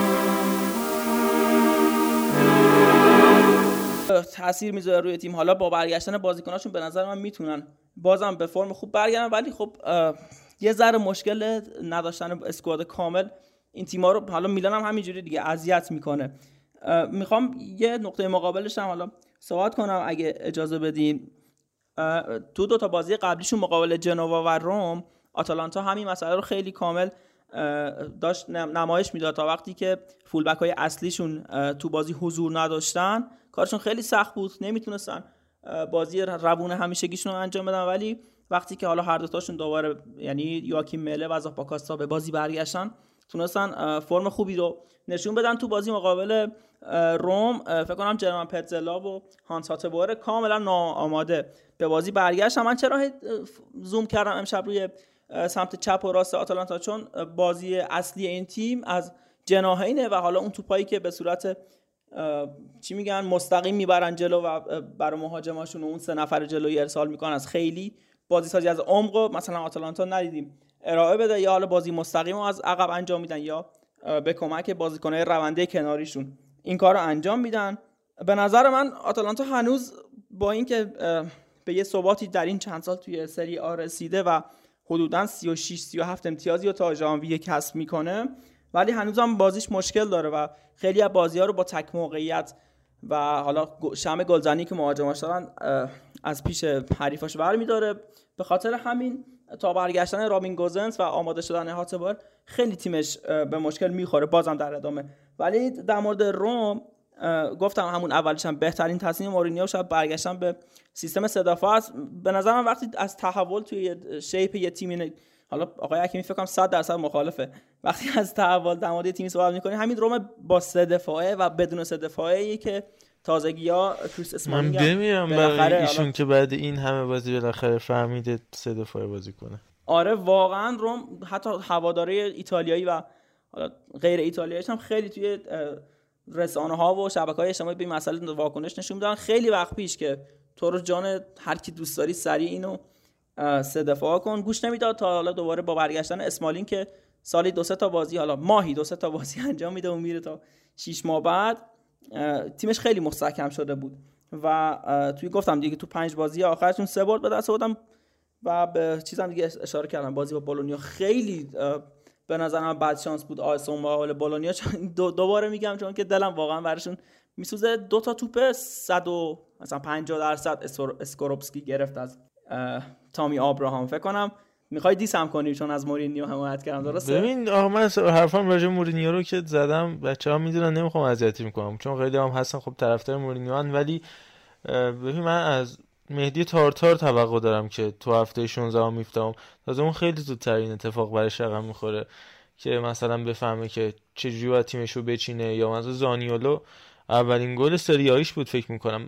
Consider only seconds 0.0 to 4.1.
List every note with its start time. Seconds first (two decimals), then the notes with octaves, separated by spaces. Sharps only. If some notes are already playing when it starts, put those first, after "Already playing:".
Already playing: G3 C4 E4
0.75 A#3 D#4 G4
2.33 D3 G3 B3 E4 G#4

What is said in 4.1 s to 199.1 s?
تاثیر می‌ذاره روی تیم. حالا با برگشتن بازیکناشون به نظر من می‌تونن. بازم به فرم خوب برگردن ولی خب یه ذره مشکل نداشتن اسکواد کامل این تیما رو. حالا میلان هم همینجوری دیگه اذیت می‌کنه. می‌خوام یه نقطه مقابلش هم حالا صحبت کنم اگه اجازه بدین. تو دو تا بازی قبلیشون مقابل جنوا و روم آتالانتا همین مسئله رو خیلی کامل داشت نمایش می‌داد تا وقتی که فولبک های اصلیشون تو بازی حضور نداشتن کارشون خیلی سخت بود نمی‌تونستن بازی روون همیشگیشون رو انجام بدن. ولی وقتی که حالا هر دوتاشون دوباره یعنی یواکیم مله و زاپاکاستا به بازی برگشتن تونستن فرم خوبی رو نشون بدن. تو بازی مقابل روم فکر کنم جرمان پتزلا و هانس هاتبور کاملا ناآماده به بازی برگشت من چرا زوم کردم امشب روی سمت چپ و راست آتالانتا؟ چون بازی اصلی این تیم از جناهینه و حالا اون توپایی که به صورت چی میگن مستقیم می‌برن جلو و برای مهاجماشون اون سه نفر جلوی ارسال می‌کنن از خیلی بازی سازی از عمق مثلا آتالانتا ندیدیم. ارائه بده. یا حالا بازی مستقیم از عقب انجام میدن یا به کمک بازیکنهای رونده کناریشون. این کار رو انجام میدن. به نظر من آتالانتا هنوز با اینکه به یه ثباتی در این چند سال توی سری آ رسیده و حدودا 36 37 امتیازی رو تا ژانویه کسب می‌کنه ولی هنوز هم بازیش مشکل داره و خیلی از بازی ها رو با تک موقعیت و حالا شم گلزنی که مهاجماش دارن از پیش حریفاش برمیداره. به خاطر همین تا برگشتن رابین گوزنس و آماده شدن هاتبار خیلی تیمش به مشکل می‌خوره بازم در ادامه. ولی در مورد روم گفتم همون اولش هم بهترین تصمیم مورینیو شاید برگشتن به سیستم سدافا است. به نظر من وقتی از تحول توی شیپ یه تیمی حالا آقای حکیمی فکر کنم 100 درصد مخالفه. وقتی از تحول در مورد تیمی صحبت می‌کنی همین روم با سه و بدون سه که تازگی ها کریس اسمالینگ من بمیرم برای ایشون که بعد این همه بازی بالاخره فهمیده سه دفاعه بازی کنه. آره واقعا روم حتی هواداره ایتالیایی و حالا غیر ایتالیایی هم خیلی توی رسانه ها و شبکه های اجتماعی به این مسئله واکنش نشون میدن. خیلی وقت پیش که تو رو جان هر کی دوست داری سریع اینو سه دفاع کن. گوش نمی‌داد تا حالا دوباره با برگشتن اسمالین که سالی دو سه تا بازی حالا ماهی دو سه تا بازی انجام میده و میره تا 6 ماه بعد. تیمش خیلی مستحکم شده بود. و توی گفتم دیگه تو پنج بازی آخرشون سه برد به دست آوردم و به چیزم دیگه اشاره کردم. بازی با بولونیا خیلی به نظرم بد شانس بود. آسون مقابل بولونیا. دو دوباره میگم چون که دلم واقعا براشون میسوزه. دو تا توپ 100 و مثلا 50 درصد اسکوروپسکی گرفت از تامی آبراهام. فکر کنم می‌خوای diss م کنی چون از مورینیو حمایت کردم درسته؟ ببین آقا من حرفم راجع مورینیو رو که زدم بچه‌ها می‌دونن نمی‌خوام اذیتی می‌کنم چون خیلی هم هستن خب طرفدار مورینیو هن ولی ببین من از مهدی تارتار توقع دارم که تو هفته 16 هم میفتم تازه اون خیلی زودتر این اتفاق برش رقم می‌خوره که مثلا بفهمه که چجوری باید تیمش بچینه یا مثلا زانیولو اولین گل سریاییش بود فکر می‌کنم.